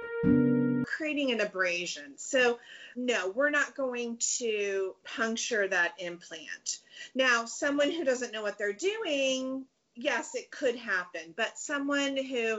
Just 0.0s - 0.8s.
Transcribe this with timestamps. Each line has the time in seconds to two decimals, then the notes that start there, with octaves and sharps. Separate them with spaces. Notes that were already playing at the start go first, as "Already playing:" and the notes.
Already playing: A#4
0.23 C#3 F#3 B3 D4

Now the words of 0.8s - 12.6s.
creating an abrasion. So no, we're not going to puncture that implant. Now, someone who doesn't know what they're doing, yes, it could happen, but someone who